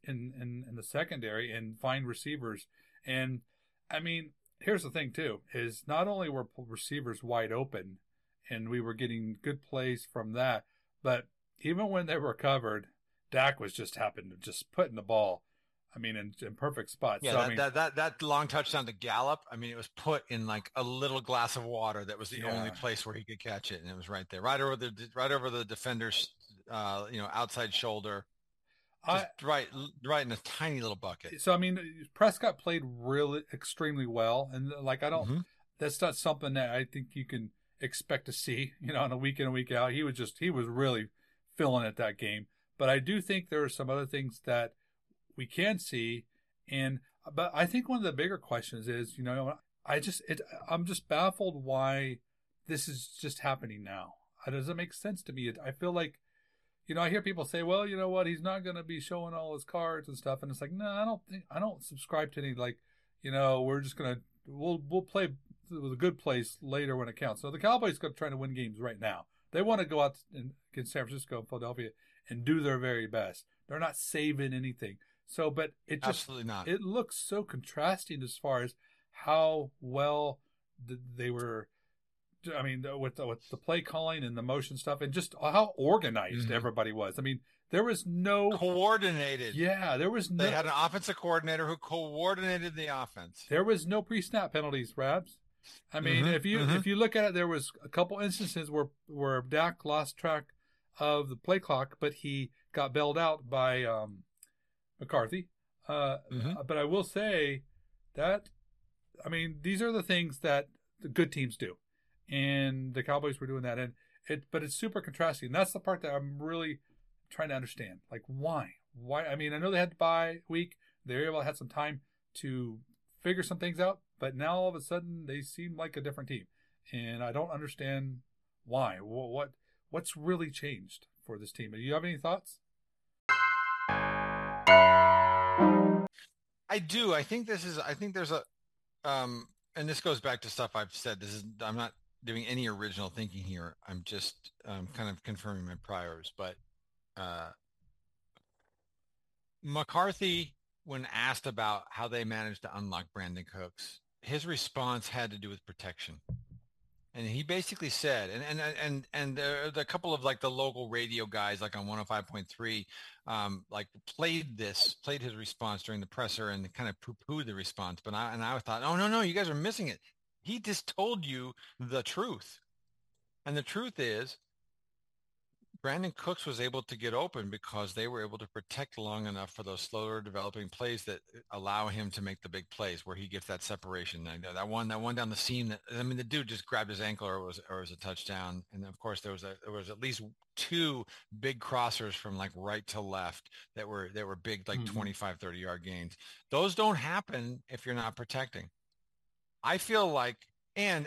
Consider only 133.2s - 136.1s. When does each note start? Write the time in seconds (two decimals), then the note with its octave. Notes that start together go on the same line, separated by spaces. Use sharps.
133.29 C6 E6 F#6 G6 C7
133.89 G1 G#5
134.67 F#2 E5 B5 F#6 C7 C#7 F7
135.58 F3 G3 D#4